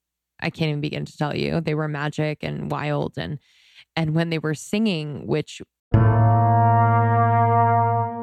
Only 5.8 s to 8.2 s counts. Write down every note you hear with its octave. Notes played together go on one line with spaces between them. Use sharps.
A2 A3 A#3